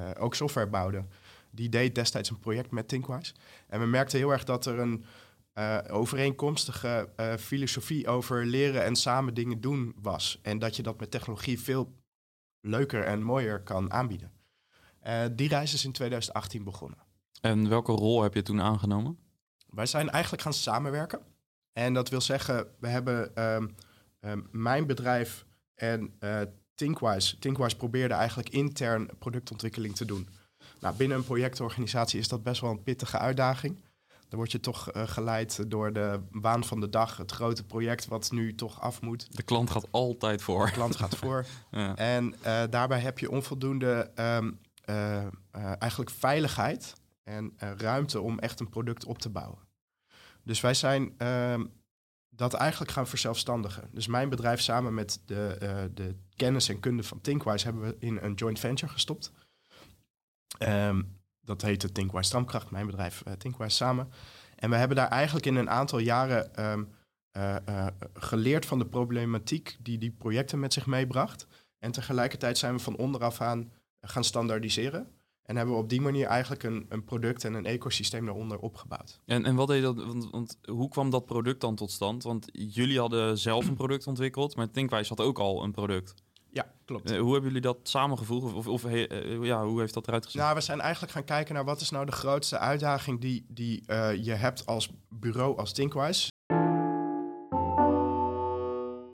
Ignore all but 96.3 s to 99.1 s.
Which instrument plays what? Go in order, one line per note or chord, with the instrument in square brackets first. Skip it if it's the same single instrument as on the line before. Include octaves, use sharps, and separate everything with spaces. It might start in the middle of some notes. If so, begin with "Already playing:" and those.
[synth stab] E3 A4 [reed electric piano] D4 F4 G#5
[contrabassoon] A1 [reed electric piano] F2 [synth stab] C4 [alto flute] A5
[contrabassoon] B2 [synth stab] B3 D4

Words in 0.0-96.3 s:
ook software bouwde, die deed destijds een project met Thinkwise. En we merkten heel erg dat er een overeenkomstige filosofie over leren en samen dingen doen was. En dat je dat met technologie veel leuker en mooier kan aanbieden. Uh, die reis is in 2018 begonnen. En welke rol heb je toen aangenomen? Wij zijn eigenlijk gaan samenwerken. En dat wil zeggen, we hebben um, um, mijn bedrijf en Thinkwise. Thinkwise probeerde eigenlijk intern productontwikkeling te doen. Nou, binnen een projectorganisatie is dat best wel een pittige uitdaging. Dan word je toch uh, geleid door de waan van de dag, het grote project wat nu toch af moet. De klant gaat altijd voor. De klant gaat voor. ja. En uh, daarbij heb je onvoldoende um, uh, uh, eigenlijk veiligheid en ruimte om echt een product op te bouwen. Dus wij zijn ehm, dat eigenlijk gaan verzelfstandigen. Dus mijn bedrijf samen met de, de kennis en kunde van Thinkwise hebben we in een joint venture gestopt. Um, dat heette Thinkwise Stamkracht, mijn bedrijf Thinkwise samen. En we hebben daar eigenlijk in een aantal jaren um, geleerd van de problematiek die die projecten met zich meebracht. En tegelijkertijd zijn we van onderaf aan gaan standaardiseren. En hebben we op die manier eigenlijk een, een product en een ecosysteem daaronder opgebouwd. En, en wat deed dat? Want, want, hoe kwam dat product dan tot stand? Want jullie hadden zelf een product ontwikkeld, maar Thinkwise had ook al een product. Ja, klopt. Uh, hoe hebben jullie dat samengevoegd? Of, of uh, ja, hoe heeft dat eruit gezien? Nou, we zijn eigenlijk gaan kijken naar wat is nou de grootste uitdaging die, die uh, je hebt als bureau, als Thinkwise.